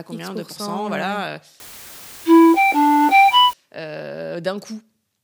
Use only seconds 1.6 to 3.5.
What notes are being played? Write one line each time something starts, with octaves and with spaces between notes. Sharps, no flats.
E4
G5
D4
G5
B5